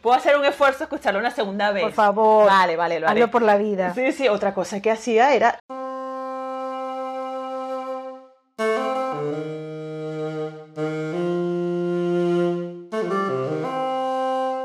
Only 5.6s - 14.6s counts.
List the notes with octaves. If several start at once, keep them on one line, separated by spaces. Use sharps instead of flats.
C4
A3
C4
C4
D3
D#3
D#3
F3
A3
F3
G3
C3
D#3
C4